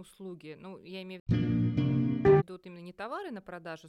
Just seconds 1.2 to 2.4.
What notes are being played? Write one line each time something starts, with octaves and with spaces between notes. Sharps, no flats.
A#2 F3 A#3 D4
C3 A#3 D4
D3 G3 G4